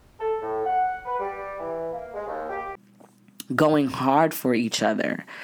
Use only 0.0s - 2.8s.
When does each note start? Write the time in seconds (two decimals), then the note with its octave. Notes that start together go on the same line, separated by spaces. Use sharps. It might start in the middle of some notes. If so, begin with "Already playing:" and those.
0.20 A4
0.42 A2
0.66 F#5
1.06 B4
1.19 G3
1.60 E3
1.92 A#3
2.14 G#3
2.27 D#2
2.49 G4